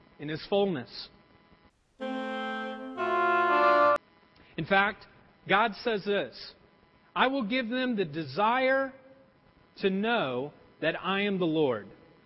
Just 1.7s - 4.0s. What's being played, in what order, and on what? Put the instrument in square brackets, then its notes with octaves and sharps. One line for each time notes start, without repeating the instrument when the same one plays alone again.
[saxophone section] A3 C4
[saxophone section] A2 F#4 E5 [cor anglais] F4
[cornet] D4